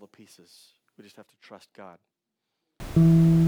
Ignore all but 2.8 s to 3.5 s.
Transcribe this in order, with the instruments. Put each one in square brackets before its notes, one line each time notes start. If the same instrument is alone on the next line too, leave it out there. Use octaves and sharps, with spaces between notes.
[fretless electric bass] E3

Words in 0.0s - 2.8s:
the pieces. We just have to trust God.